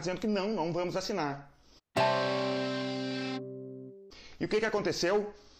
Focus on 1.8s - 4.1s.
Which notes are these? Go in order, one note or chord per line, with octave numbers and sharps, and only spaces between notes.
C3 G3 C4 G4 C5 C#5 E5 A5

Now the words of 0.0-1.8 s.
dizendo que não, não vamos assinar.